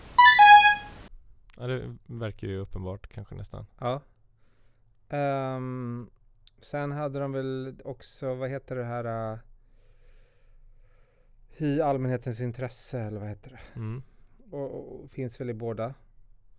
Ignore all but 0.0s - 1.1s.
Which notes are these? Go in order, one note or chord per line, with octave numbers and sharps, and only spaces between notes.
B5
A6
B6
G#5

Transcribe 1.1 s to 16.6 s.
Ja, det verkar ju uppenbart kanske nästan. Ja. Ehm, sen hade de väl också, vad heter det här? Uh, I allmänhetens intresse eller vad heter det? Mm. Och, och finns väl i båda.